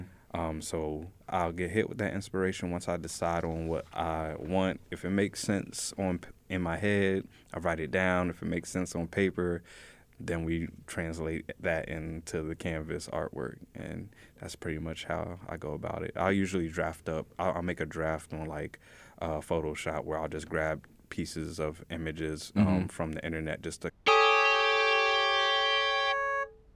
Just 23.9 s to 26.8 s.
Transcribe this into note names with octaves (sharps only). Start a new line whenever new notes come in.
G4 A4 C#5 G#5 D#6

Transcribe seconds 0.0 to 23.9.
Um, so I'll get hit with that inspiration once I decide on what I want. If it makes sense on in my head, I write it down. If it makes sense on paper, then we translate that into the canvas artwork, and that's pretty much how I go about it. I'll usually draft up. I'll, I'll make a draft on like uh, Photoshop where I'll just grab pieces of images um, from the internet just to